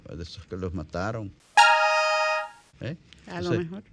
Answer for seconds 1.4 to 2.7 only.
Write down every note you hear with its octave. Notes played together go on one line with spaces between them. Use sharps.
D#5 G#5 A#5 F6